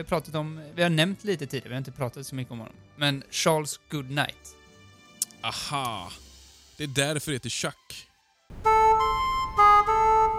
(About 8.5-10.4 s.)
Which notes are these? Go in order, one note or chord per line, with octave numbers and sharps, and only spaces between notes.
A4
C6
G#4
A4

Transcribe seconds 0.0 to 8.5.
har pratat om, vi har nämnt lite tidigare, vi har inte pratat så mycket om honom. Men Charles Goodnight. Aha! Det är därför det heter chuck.